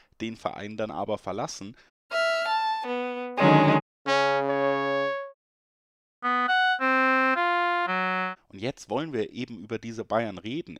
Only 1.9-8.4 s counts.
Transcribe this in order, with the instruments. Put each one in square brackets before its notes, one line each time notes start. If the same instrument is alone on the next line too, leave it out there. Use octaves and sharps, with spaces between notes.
[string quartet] E5 F6
A5
B3
D3 D#3 F#3 G#3 C#4
[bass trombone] C#3 [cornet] C#4
[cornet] C#5
[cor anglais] B3
F#5
C4
F4
F#3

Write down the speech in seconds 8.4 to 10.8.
Und jetzt wollen wir eben über diese Bayern reden.